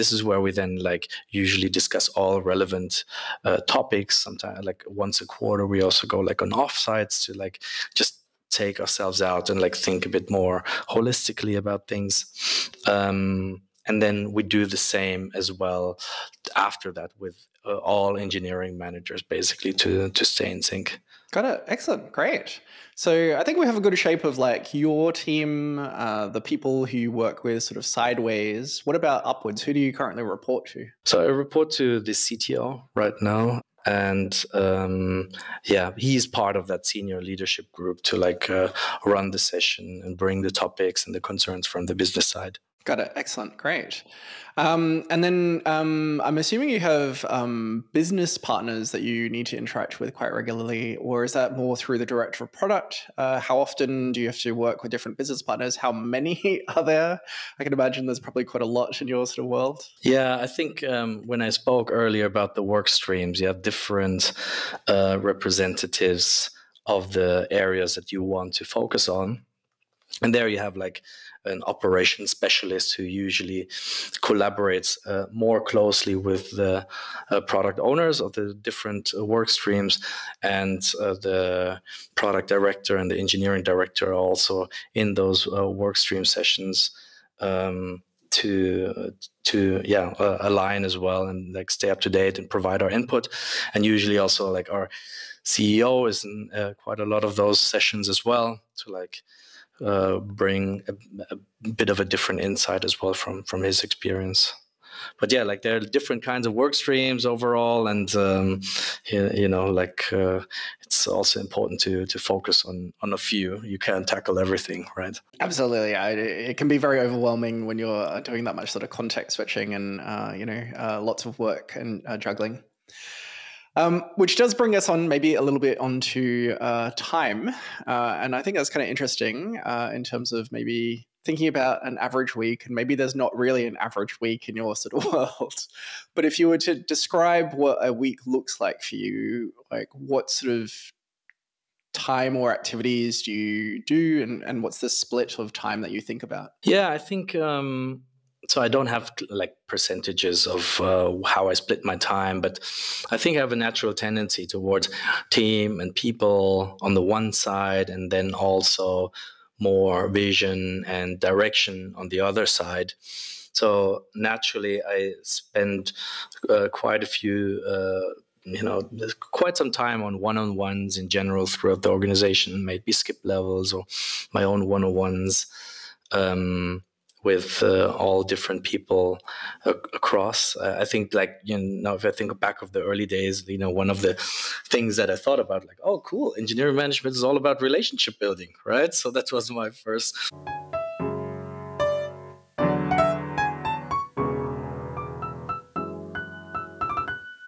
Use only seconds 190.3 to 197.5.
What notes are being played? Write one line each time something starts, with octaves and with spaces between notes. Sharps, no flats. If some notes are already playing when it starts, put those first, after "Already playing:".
Already playing: F#2 D3
G#5
E5
F#2 C#3 G#3
D5
E2 D3 F#3 D5
F#5
E5
G#5
A5
C#6
E1 E2 C#3 G#3 C#6
D6
E6
E6
F#2 E3 G#3 E6
F#6
E6
E6
D6
E6
F#6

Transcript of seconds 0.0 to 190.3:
this is where we then like usually discuss all relevant uh, topics. Sometimes like once a quarter, we also go like on offsites to like just take ourselves out and like think a bit more holistically about things. Um, and then we do the same as well after that with uh, all engineering managers basically to to stay in sync. Got it. Excellent. Great. So i think we have a good shape of like your team uh, the people who you work with sort of sideways. What about upwards? Who do you currently report to? So i report to the cto right now and um, yeah he's part of that senior leadership group to like uh, run the session and bring the topics and the concerns from the business side Got it. Excellent. Great. Um, and then um, I'm assuming you have um, business partners that you need to interact with quite regularly, or is that more through the director of product? Uh, how often do you have to work with different business partners? How many are there? I can imagine there's probably quite a lot in your sort of world. Yeah, I think um, when I spoke earlier about the work streams, you have different uh, representatives of the areas that you want to focus on. And there you have like an operations specialist who usually collaborates uh, more closely with the uh, product owners of the different uh, work streams. And uh, the product director and the engineering director are also in those uh, work stream sessions um, to to yeah uh, align as well and like stay up to date and provide our input. And usually also like our ceo is in quite a lot of those sessions as well to like uh, bring a, a, bit of a different insight as well from from his experience. but yeah, like there are different kinds of work streams overall, and um, you, you, know, like uh, it's also important to to focus on on a few. You can't tackle everything, right? Absolutely, it can be very overwhelming when you're doing that much sort of context switching and uh, you know uh, lots of work and uh, juggling. Um, which does bring us on maybe a little bit onto uh, time. Uh, and I think that's kind of interesting uh, in terms of maybe thinking about an average week. And maybe there's not really an average week in your sort of world. But if you were to describe what a week looks like for you, like what sort of time or activities do you do and, and what's the split of time that you think about yeah i think um, so I don't have like percentages of uh, how I split my time, but I think I have a natural tendency towards team and people on the one side, and then also more vision and direction on the other side. So naturally, I spend uh, quite a few. Uh, you know, quite some time on one-on-ones in general throughout the organization, maybe skip levels or my own one-on-ones. Um, with uh, all different people across. Uh, I think, like you know, if I think back of the early days, you know, one of the things that I thought about, like, oh, cool, engineering management is all about relationship building, right? So that was my first